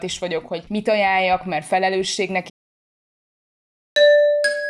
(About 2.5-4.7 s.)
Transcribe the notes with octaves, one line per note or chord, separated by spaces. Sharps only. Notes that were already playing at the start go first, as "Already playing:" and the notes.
D5
G#6